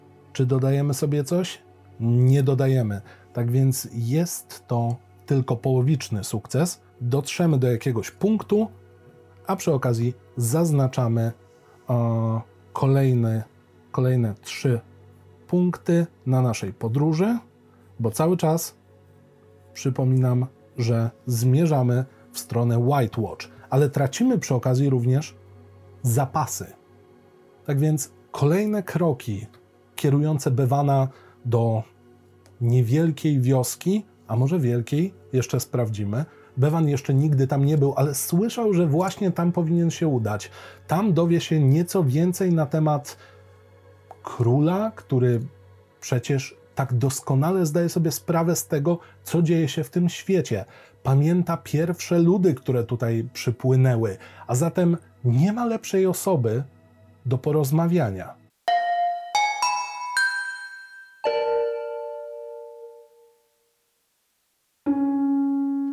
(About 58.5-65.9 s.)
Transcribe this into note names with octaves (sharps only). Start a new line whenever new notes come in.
F5
G#5
B5
G6
A#4 D5 A5
C#4